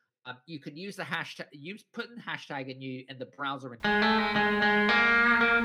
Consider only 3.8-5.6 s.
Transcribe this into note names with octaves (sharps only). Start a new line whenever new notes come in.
G#3
A3
G#3
G#3
G#3
A#3
A#3